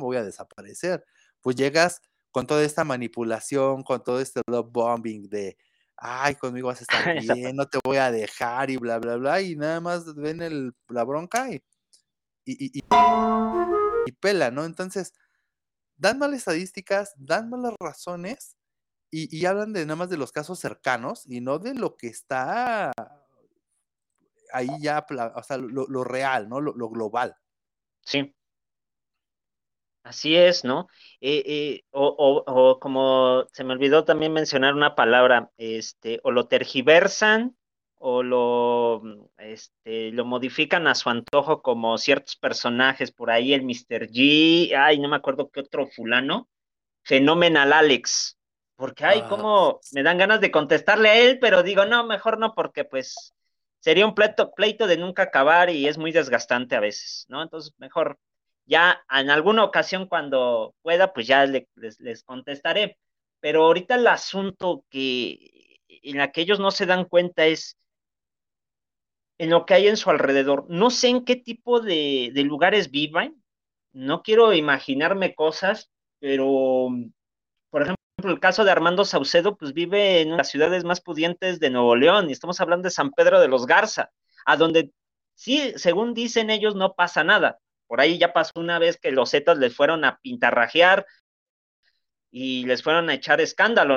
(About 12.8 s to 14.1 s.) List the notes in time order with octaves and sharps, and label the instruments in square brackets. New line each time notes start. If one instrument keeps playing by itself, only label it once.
[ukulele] F5 B5
[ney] A3
F4
G#4
A#4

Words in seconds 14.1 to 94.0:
y, pela, ¿no? Entonces, dan malas estadísticas, dan malas razones y, y, hablan de nada más de los casos cercanos y no de lo que está ahí ya, o sea, lo, lo real, ¿no? Lo, lo, global. Sí. Así es, ¿no? Eh, eh, o, o, o, como se me olvidó también mencionar una palabra, este, o lo tergiversan o lo, este, lo modifican a su antojo como ciertos personajes, por ahí el Mr. G, ay, no me acuerdo qué otro fulano, Fenomenal Alex, porque ay, ah, como me dan ganas de contestarle a él, pero digo, no, mejor no, porque pues sería un pleito, pleito de nunca acabar y es muy desgastante a veces, ¿no? Entonces, mejor ya en alguna ocasión cuando pueda, pues ya les, les, contestaré. Pero ahorita el asunto que en la que ellos no se dan cuenta es en lo que hay en su alrededor. No sé en qué tipo de, lugares vivan, no quiero imaginarme cosas, pero por ejemplo, el caso de Armando Saucedo, pues vive en una de las ciudades más pudientes de Nuevo León, y estamos hablando de San Pedro de los Garza, a donde sí, según dicen ellos, no pasa nada. Por ahí ya pasó una vez que los Zetas les fueron a pintarrajear y les fueron a echar escándalo,